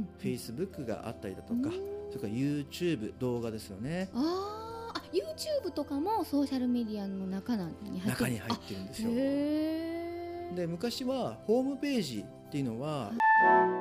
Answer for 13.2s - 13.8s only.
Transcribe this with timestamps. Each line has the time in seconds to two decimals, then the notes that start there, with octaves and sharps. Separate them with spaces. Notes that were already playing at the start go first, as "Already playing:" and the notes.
Already playing: A5
13.38 B2 F#3 A3 E4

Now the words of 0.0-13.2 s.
ん。フェイスブックがあったりだとかうん。それから YouTube 動画ですよね。あーあ YouTube とかもソーシャルメディアの中なんに入って中に入ってるんですよ。で昔はホームページっていうのははい。